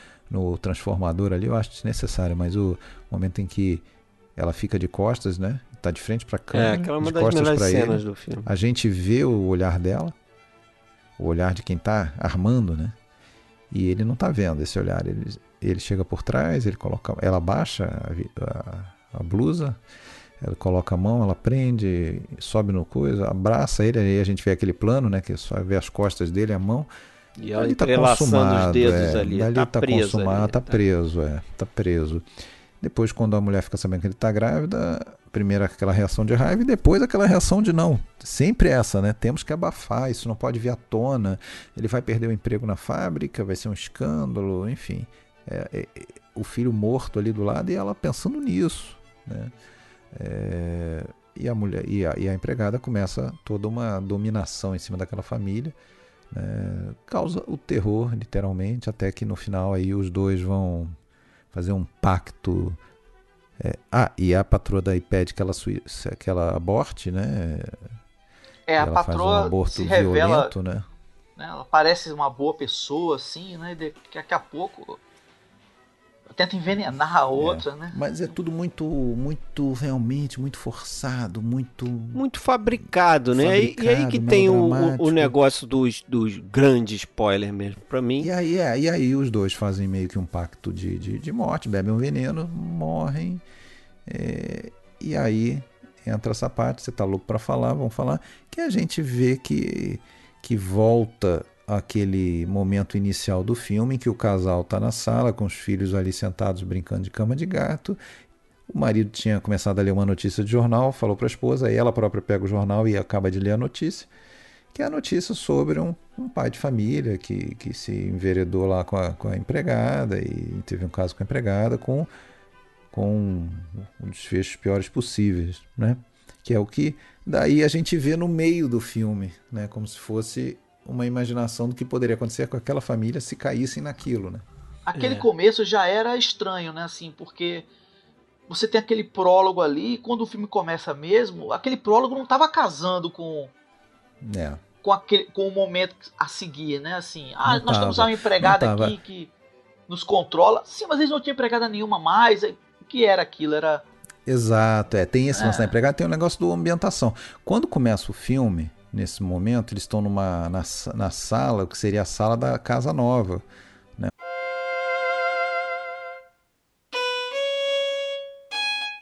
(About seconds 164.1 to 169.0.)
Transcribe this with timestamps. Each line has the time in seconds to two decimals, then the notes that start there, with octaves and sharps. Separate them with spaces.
164.23 C5 F5
166.92 B4
167.32 C#5
168.51 G#5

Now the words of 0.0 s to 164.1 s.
no transformador ali eu acho desnecessário, mas o momento em que ela fica de costas, né? Tá de frente para a câmera, é, aquela é uma de das costas para ele. Do filme. A gente vê o olhar dela, o olhar de quem tá armando, né? E ele não tá vendo esse olhar. Ele, ele chega por trás, ele coloca, ela baixa a, a, a blusa, ela coloca a mão, ela prende, sobe no coisa, abraça ele, aí a gente vê aquele plano, né? Que só vê as costas dele, a mão. E ela está consumado, os dedos é, ali, dali tá, tá consumado, ali, tá, tá preso, é, tá preso. Depois, quando a mulher fica sabendo que ele está grávida, primeiro aquela reação de raiva e depois aquela reação de não. Sempre essa, né? Temos que abafar, isso não pode vir à tona. Ele vai perder o emprego na fábrica, vai ser um escândalo, enfim. É, é, o filho morto ali do lado e ela pensando nisso, né? É, e a mulher e a, e a, empregada começa toda uma dominação em cima daquela família, né, causa o terror literalmente, até que no final aí os dois vão fazer um pacto. É, ah, e a patroa daí pede que ela que ela aborte, né? É, a patroa um aborto se revela, violento, né? né? Ela parece uma boa pessoa, assim, né? Daqui a pouco tenta envenenar a é, outra, é. né? Mas é tudo muito, muito realmente, muito forçado, muito. Muito fabricado, né? Fabricado, e, aí que tem o, o, negócio dos, dos grandes spoilers mesmo, pra mim. E aí, é, e aí os dois fazem meio que um pacto de, de, de morte, bebem um veneno, morrem. É, e aí entra essa parte, você tá louco para falar, vamos falar, que a gente vê que, que volta aquele momento inicial do filme em que o casal está na sala com os filhos ali sentados brincando de cama de gato. O marido tinha começado a ler uma notícia de jornal, falou para a esposa, aí ela própria pega o jornal e acaba de ler a notícia, que é a notícia sobre um, um pai de família que, que se enveredou lá com a, com a empregada e teve um caso com a empregada com, com um, desfechos piores possíveis, né? Que é o que daí a gente vê no meio do filme, né? Como se fosse uma imaginação do que poderia acontecer com aquela família se caíssem naquilo, né? Aquele é. começo já era estranho, né? Assim, porque você tem aquele prólogo ali, e quando o filme começa mesmo, aquele prólogo não estava casando com é. com aquele com o momento a seguir, né? Assim, ah, não nós tava, temos uma empregada aqui que nos controla. Sim, mas eles não tinham empregada nenhuma mais. O que era aquilo? Era Exato, é, tem esse é. lance da empregada, tem o um negócio do ambientação. Quando começa o filme, nesse momento, eles estão numa, na, na sala, que seria a sala da casa nova, né?